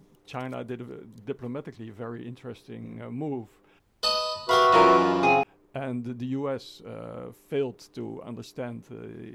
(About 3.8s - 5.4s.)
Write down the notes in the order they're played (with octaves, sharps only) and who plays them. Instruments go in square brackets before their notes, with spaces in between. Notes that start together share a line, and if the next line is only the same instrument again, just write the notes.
[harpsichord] B4 D#5 A5
[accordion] F#4 B4 E5 [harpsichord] G4 A#4 F5 [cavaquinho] B5
[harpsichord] F#2 E3 F3 [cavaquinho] D#4 F4 A#4
[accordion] C#3 C4 [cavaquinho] G#4 G#5 D#6